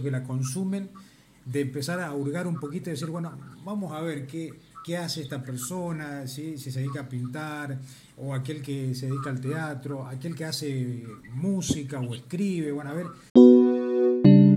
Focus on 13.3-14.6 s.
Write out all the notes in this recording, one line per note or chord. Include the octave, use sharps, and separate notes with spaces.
B3 F#4 B4
C#3 G3 D4